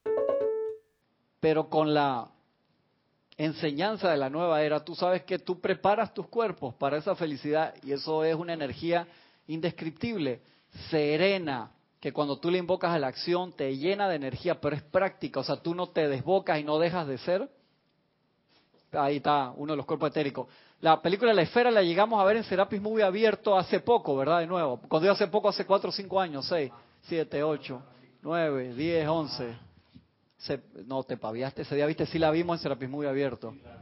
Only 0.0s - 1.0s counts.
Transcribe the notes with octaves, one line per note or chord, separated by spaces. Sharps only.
A4
C#5
C#5
A4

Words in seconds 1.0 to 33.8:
Pero con la enseñanza de la nueva era, tú sabes que tú preparas tus cuerpos para esa felicidad y eso es una energía indescriptible, serena, que cuando tú le invocas a la acción te llena de energía, pero es práctica, o sea, tú no te desbocas y no dejas de ser. Ahí está, uno de los cuerpos etéricos. La película La Esfera la llegamos a ver en Serapis Movie abierto hace poco, ¿verdad? De nuevo. Cuando yo hace poco, hace 4, 5 años, 6, 7, 8, 9, 10, 11 se, no, te paviaste ese día, ¿viste? Sí la vimos en Serapis Muy Abierto.